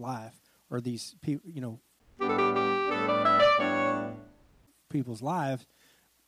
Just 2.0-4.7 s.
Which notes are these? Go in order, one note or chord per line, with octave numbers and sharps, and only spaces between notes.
A2 G3 B3 D4 G4
A4
G4
G4
A2 G3 B3 D4 A4
D5
E5
D5
A2 G3 B3 D4 C#5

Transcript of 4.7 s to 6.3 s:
people's lives